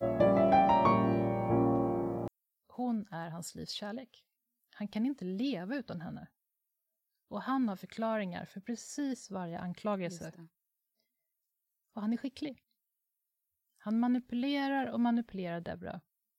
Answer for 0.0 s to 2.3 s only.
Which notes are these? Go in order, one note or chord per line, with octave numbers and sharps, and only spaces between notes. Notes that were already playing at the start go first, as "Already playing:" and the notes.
Already playing: A#1 A#2 G3 C#4 C#5 E5
A#1 A#2 G3 C#4 D5
E5
G5
A#5
A#1 A#2 G3 C#4 C#6
A#1 A#2 G3 C#4